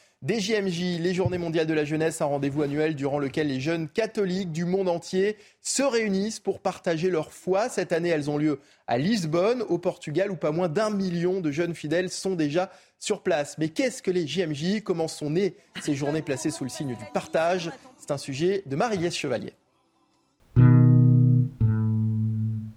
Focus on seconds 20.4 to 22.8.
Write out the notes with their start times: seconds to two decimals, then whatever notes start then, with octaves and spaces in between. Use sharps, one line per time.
20.56 B2 D#3
21.61 A2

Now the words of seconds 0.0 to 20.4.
des JMJ, les Journées mondiales de la jeunesse, un rendez-vous annuel durant lequel les jeunes catholiques du monde entier se réunissent pour partager leur foi. Cette année, elles ont lieu à Lisbonne, au Portugal, où pas moins d'un million de jeunes fidèles sont déjà sur place. Mais qu'est-ce que les JMJ Comment sont nées ces journées placées sous le signe du partage? C'est un sujet de marie Chevalier.